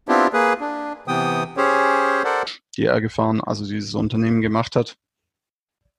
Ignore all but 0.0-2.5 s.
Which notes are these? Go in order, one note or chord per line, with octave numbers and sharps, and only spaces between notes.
B3 C4 D4 E4 F4 G4
A#3 G#4 B4
D4
C3 E3 B3 G5 D#6
C#4 G4 G#4 C5 C#5
A4 A#4 C5 D5 F#5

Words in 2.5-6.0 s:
die er gefahren, also dieses Unternehmen gemacht hat,